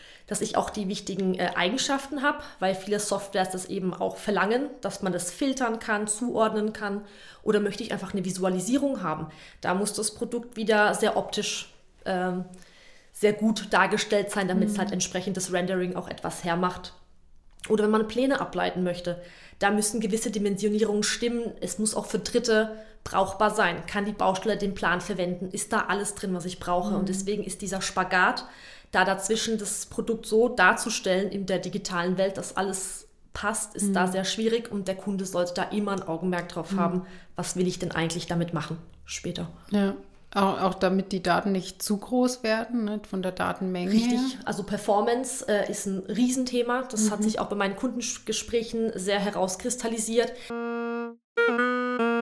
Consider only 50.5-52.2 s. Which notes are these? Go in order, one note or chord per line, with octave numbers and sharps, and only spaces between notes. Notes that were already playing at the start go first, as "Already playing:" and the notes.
Already playing: A#3
A#4
A#3
B3
A#3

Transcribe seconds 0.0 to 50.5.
dass ich auch die wichtigen äh, Eigenschaften habe, weil viele Softwares das eben auch verlangen, dass man das filtern kann, zuordnen kann. Oder möchte ich einfach eine Visualisierung haben? Da muss das Produkt wieder sehr optisch ähm, sehr gut dargestellt sein, damit es halt entsprechend das Rendering auch etwas hermacht. Oder wenn man Pläne ableiten möchte, da müssen gewisse Dimensionierungen stimmen. Es muss auch für Dritte brauchbar sein. Kann die Baustelle den Plan verwenden? Ist da alles drin, was ich brauche? Und deswegen ist dieser Spagat, da dazwischen das Produkt so darzustellen in der digitalen Welt, dass alles passt, ist da sehr schwierig und der Kunde sollte da immer ein Augenmerk drauf haben, was will ich denn eigentlich damit machen später. Ja. Auch, auch damit die Daten nicht zu groß werden, ne, von der Datenmenge. Richtig, also Performance äh, ist ein Riesenthema. Das hat sich auch bei meinen Kundengesprächen sehr herauskristallisiert.